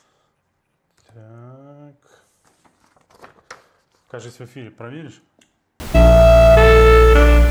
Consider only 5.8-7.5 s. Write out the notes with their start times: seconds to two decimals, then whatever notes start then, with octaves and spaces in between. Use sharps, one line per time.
5.95 A#1 E5
6.57 A4
7.15 D4